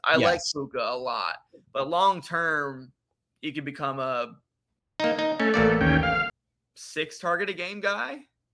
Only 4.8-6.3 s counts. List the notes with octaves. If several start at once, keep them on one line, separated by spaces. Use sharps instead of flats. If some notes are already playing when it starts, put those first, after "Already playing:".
A#3 D#4
D#4
A3 C#4
A1 A#3 D5
D#2 C#4 G5
F5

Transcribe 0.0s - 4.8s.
I like Puka a lot, but long term, he could become a